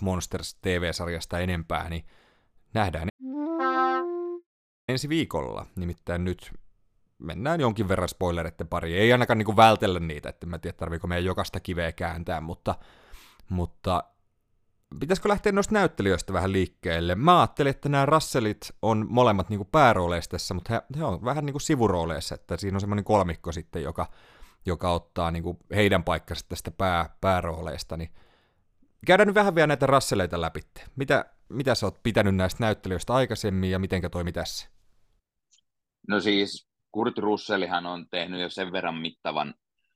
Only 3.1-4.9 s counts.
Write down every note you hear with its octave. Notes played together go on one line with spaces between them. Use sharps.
C4
D4
E4
C4 F4
E4
F4